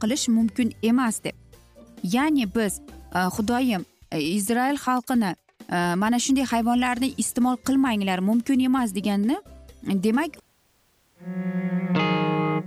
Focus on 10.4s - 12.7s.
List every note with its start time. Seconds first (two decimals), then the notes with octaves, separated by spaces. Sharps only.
11.20 F3 F#3
11.96 D#3 G#4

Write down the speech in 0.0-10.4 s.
qilish mumkin emas deb. Ya'ni biz e, xudoyim izroil izrail xalqini e, mana shunday hayvonlarni iste'mol qilmanglar mumkin emas deganni demak